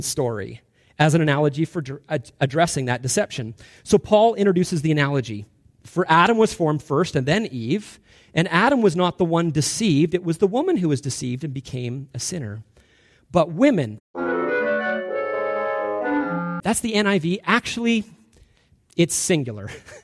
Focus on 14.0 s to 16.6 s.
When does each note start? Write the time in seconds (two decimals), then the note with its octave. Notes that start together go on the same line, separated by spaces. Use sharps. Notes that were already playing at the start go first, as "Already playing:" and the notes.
14.14 F2 C#4
14.24 B4
14.30 F#4 A4
14.38 D3
14.46 G#4 B4
14.61 A3 B4 D5
14.76 D5 F#5
14.85 F#3
15.08 G#2 A4 C#5
15.31 G#3
15.54 G#3
15.78 G#2
16.01 G#2 B3 D4
16.17 C#4
16.24 F3
16.32 C#4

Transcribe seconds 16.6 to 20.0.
that's the NIV, actually, it's singular.